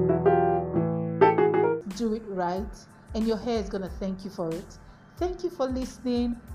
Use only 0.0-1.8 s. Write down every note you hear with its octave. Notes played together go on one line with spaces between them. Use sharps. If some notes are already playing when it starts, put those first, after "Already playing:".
Already playing: E2 B2 F#3
E4 F#4
F4 G4
A2 E3
G4 A4
F#4 G#4
F#4 G#4
A#4